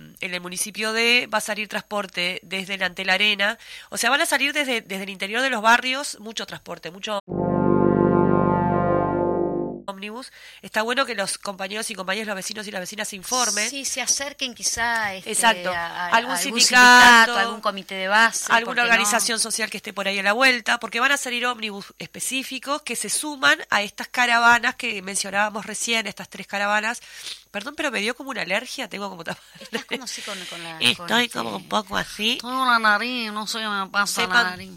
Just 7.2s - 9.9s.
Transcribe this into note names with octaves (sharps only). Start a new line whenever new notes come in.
G1 F3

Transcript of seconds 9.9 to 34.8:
ómnibus. Está bueno que los compañeros y compañeras, los vecinos y las vecinas se informen. Sí, se acerquen quizá este, Exacto. a, a- Algún a sindicato, algún comité de base. ¿por alguna no? organización social que esté por ahí a la vuelta, porque van a salir ómnibus específicos que se suman a estas caravanas que mencionábamos recién, estas tres caravanas Perdón, pero me dio como una alergia, tengo como Estás como así con, con la... Estoy con- como un poco así. Tengo la nariz, no sé qué me pasa la Sepan, nariz.